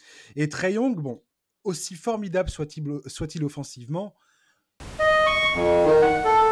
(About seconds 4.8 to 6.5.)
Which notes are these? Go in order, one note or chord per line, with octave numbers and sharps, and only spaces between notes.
D#5
C#6
F2
D#3
F#5
A4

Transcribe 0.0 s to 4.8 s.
Et Trey Young, bon, aussi formidable soit-il soit offensivement,